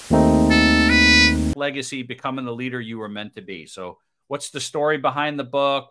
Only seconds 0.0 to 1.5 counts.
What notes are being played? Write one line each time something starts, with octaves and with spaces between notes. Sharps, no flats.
D#2 D#3 A3 C4 D#4
A4
B4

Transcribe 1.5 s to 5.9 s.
legacy, becoming the leader you were meant to be. So, what's the story behind the book?